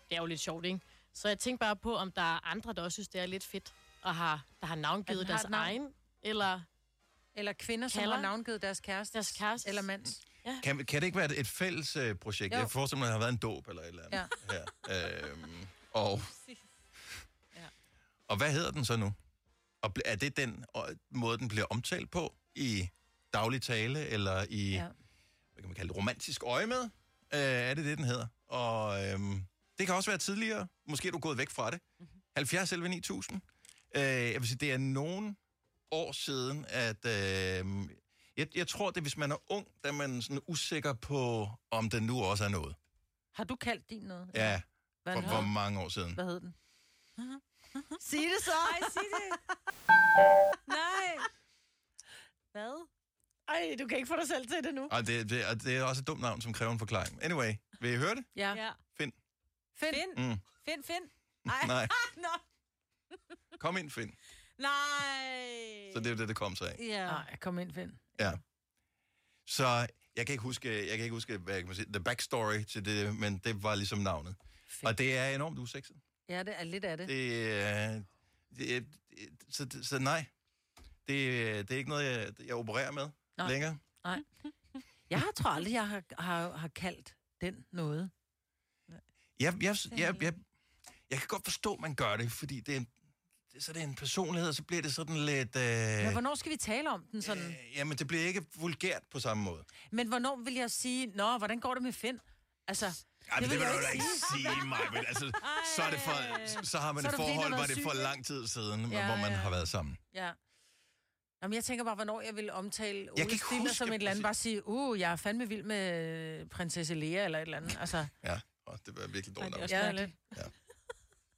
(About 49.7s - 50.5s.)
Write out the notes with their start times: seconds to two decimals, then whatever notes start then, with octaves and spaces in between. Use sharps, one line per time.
49.89 A5 G6
50.15 D5 G5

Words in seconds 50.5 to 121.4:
Nej. Hvad? Ej, du kan ikke få dig selv til det nu. Og det, det, det er også et dumt navn, som kræver en forklaring. Anyway, vil I høre det? Ja. ja. Find. Find. Find. Mm. Find, find. Ej. Nej. Nå. Kom ind, Finn. Nej. Så det er jo det, det kom sig af. Ja. Nej, kom ind, Finn. Ja. Så Jeg kan ikke huske, jeg kan ikke huske hvad kan man sige, the backstory til det, men det var ligesom navnet. Og det er enormt usekset. Ja, det er lidt af det. Det er... Det er så, så nej. Det, det er ikke noget, jeg, jeg opererer med Nej. længere. Nej. Jeg har tror aldrig, jeg har, har, har kaldt den noget. Jeg, jeg, jeg, jeg, jeg kan godt forstå, at man gør det, fordi det er en, det, så er det en personlighed, og så bliver det sådan lidt... Øh, Men hvornår skal vi tale om den sådan? Jamen, det bliver ikke vulgært på samme måde. Men hvornår vil jeg sige, nå, hvordan går det med Finn? Altså, Ja, det, det vil jeg du da ikke sige mig, men altså, så, er det for, så, har man Så er et forhold, hvor det er for lang tid siden, Ja, hvor man ja. har været sammen. Ja. Jamen, jeg tænker bare, hvornår jeg vil omtale Ole Stiller huske som et eller andet. Bare sige, uh, jeg er fandme vild med prinsesse Lea eller et eller andet. Altså, Ja, og det var virkelig dårligt. Ej, det er også mærkeligt. Ja.